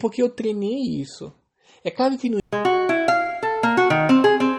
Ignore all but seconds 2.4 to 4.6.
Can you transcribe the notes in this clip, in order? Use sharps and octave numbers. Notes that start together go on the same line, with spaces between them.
G#3
F#4
E4
F5
A4
A#3
F#4
D#3
C4
G#4
C4